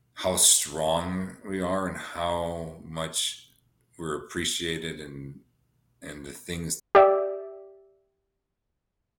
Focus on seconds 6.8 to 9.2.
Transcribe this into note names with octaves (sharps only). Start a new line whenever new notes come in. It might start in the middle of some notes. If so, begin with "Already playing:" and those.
G4 D5 E5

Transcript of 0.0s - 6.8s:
how strong we are and how much we're appreciated and and the things